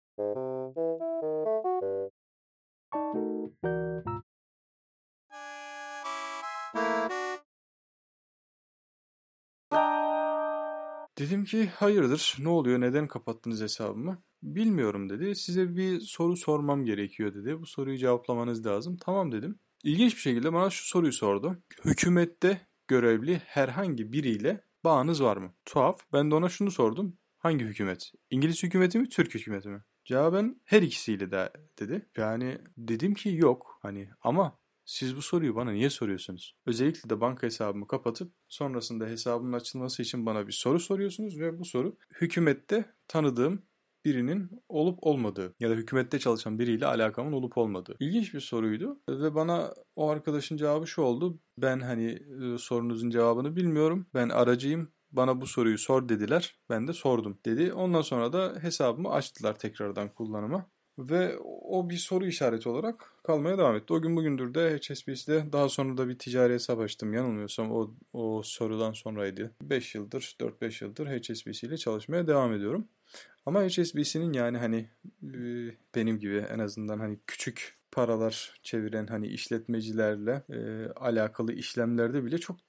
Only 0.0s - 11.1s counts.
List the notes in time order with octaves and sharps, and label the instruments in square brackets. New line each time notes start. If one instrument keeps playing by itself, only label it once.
[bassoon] G#2
C3
E3
E4
D#3
A3
F#4
G2
[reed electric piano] D#4 D5 A5 C#6
A3 D#4 F#4 A4 A#4
D2 E3 F#4 A#4 D5 G6
D2 G#2 B2 F4 A#5 E6
[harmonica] D4 G#5
C#4 E4 D6
E5 G#5 C6
[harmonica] E3 A#4 [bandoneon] A3 A#3 E4
[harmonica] D4 [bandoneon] F#4
[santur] D4 D#5 G5 A#5